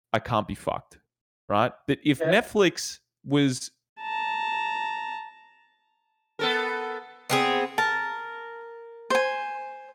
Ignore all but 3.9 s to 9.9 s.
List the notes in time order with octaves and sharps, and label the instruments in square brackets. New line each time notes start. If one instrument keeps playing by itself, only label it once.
[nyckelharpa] A5 A#5
[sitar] B3 A4 A#4
[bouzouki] B3 C4 G#4
[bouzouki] A#4 [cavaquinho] A5
[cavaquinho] C5 G#5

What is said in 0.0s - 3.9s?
I can't be fucked. Right? That if Yeah. Netflix was